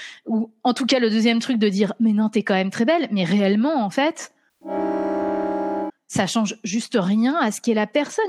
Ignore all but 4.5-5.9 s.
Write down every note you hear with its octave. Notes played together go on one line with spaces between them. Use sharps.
G3 C#4 D#4 E4